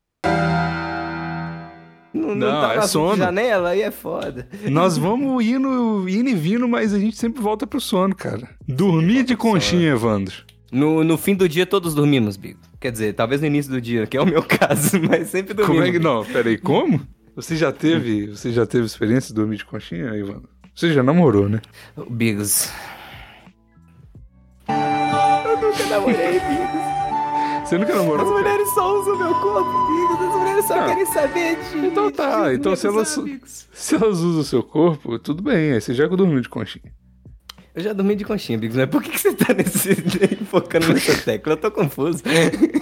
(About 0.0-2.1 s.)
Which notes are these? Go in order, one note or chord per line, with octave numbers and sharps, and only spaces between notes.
E2 G3 F5